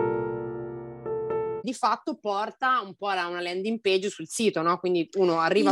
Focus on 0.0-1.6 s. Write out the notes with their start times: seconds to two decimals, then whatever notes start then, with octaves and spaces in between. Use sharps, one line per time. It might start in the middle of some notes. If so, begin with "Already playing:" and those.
Already playing: C2 A#2 G3 A4 A#4
1.06 A4
1.30 A4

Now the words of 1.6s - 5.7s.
di fatto porta un po' a una landing page sul sito, no? Quindi uno arriva